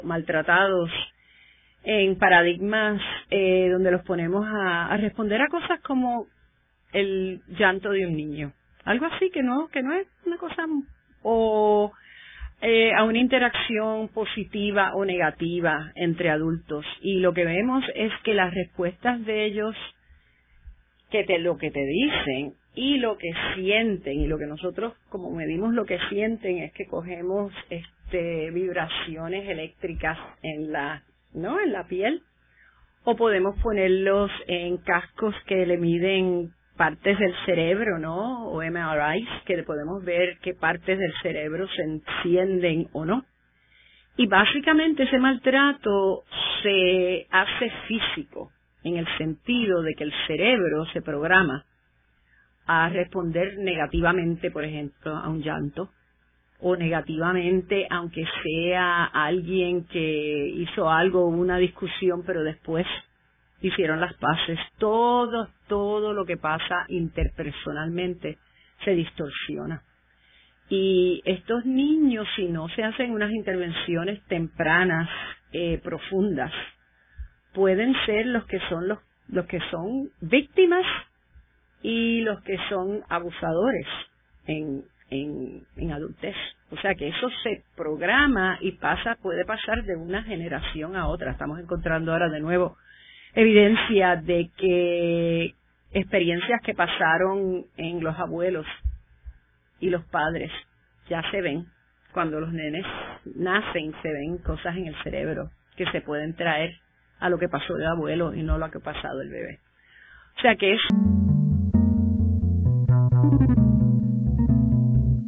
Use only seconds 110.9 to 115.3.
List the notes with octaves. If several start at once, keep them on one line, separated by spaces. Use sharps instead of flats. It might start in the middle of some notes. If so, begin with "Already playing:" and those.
Already playing: G3 A3
F2
D3
F2
F2 G#3 A#3
F2
F2
F2
B2
B2
B2
D4
C#2 C#4
C4
B3
B2 G#3 A#3
B2
B2
C#2
A#3
B2 A3 B3
B2
C2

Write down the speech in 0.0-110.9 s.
maltratados en paradigmas eh, donde los ponemos a, responder a cosas como el llanto de un niño, algo así que no que no es una cosa o eh, a una interacción positiva o negativa entre adultos. Y lo que vemos es que las respuestas de ellos que te lo que te dicen y lo que sienten y lo que nosotros como medimos lo que sienten es que cogemos este vibraciones eléctricas en la ¿no? En la piel. O podemos ponerlos en cascos que le miden partes del cerebro, ¿no? O MRIs, que podemos ver qué partes del cerebro se encienden o no. Y básicamente ese maltrato se hace físico, en el sentido de que el cerebro se programa a responder negativamente, por ejemplo, a un llanto, o negativamente, aunque sea alguien que hizo algo, una discusión, pero después hicieron las paces. Todo, todo lo que pasa interpersonalmente se distorsiona. Y estos niños, si no se hacen unas intervenciones tempranas, eh, profundas, pueden ser los que son los, los que son víctimas y los que son abusadores en, en, en adultez. O sea que eso se programa y pasa, puede pasar de una generación a otra. Estamos encontrando ahora de nuevo evidencia de que experiencias que pasaron en los abuelos y los padres ya se ven. Cuando los nenes nacen se ven cosas en el cerebro que se pueden traer a lo que pasó el abuelo y no a lo que ha pasado el bebé. O sea que es